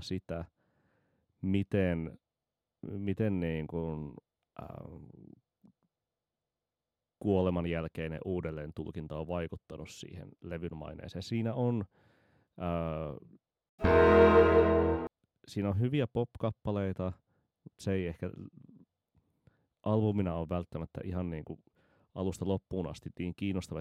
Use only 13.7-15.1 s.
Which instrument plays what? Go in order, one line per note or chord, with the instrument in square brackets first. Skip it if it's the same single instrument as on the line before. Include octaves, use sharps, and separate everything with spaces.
[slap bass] E2 [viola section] G#3 A#4 [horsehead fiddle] F#4 E5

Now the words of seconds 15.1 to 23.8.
siinä on hyviä pop-kappaleita, se ei ehkä albumina on välttämättä ihan niin kuin alusta loppuun asti niin kiinnostava,